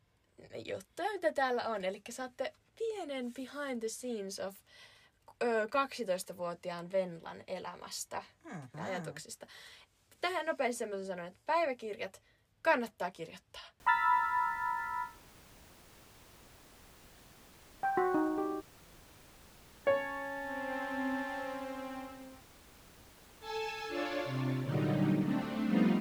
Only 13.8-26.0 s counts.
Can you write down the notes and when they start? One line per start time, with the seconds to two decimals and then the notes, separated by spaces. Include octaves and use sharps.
13.86 A#5 B5 E6 F6 A6 B6
17.83 G5
17.97 F#4
18.14 D#4
18.38 G4
19.87 C#4 C#5 A5
20.42 C4
23.40 A4 G#5 A5 E6
23.88 D4 F4 C#5 D5
24.25 C3
24.63 A#2 D3 F#3 G3 D#4
25.22 A3 C4 D4
25.65 F3 G3 A3 B3 D#4 F4